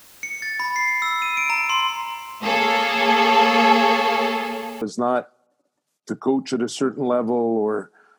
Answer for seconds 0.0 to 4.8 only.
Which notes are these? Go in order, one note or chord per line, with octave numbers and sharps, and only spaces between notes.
C#7
A6
B5
C7
E6
D#7
D7
A#5
C6
A#3 G#4 A4 C#5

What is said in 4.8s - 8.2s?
is not to coach at a certain level or